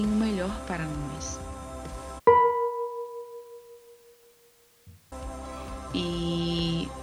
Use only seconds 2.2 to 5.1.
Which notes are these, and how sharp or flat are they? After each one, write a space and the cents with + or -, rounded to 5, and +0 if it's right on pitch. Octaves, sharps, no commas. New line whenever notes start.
A#4 +25 B5 +0